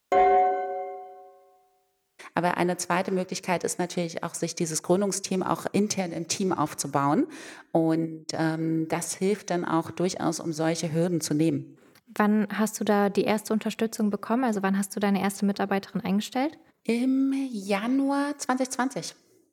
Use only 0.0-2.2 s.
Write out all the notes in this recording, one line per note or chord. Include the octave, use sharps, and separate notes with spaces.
G4 C#5 F#5